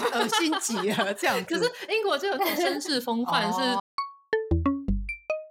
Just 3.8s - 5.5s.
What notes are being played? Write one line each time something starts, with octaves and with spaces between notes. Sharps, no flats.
C#6
A4
E2
C#4
G1
D7
D#5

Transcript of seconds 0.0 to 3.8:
恶心极了这样。可是英国就有绅士风范，是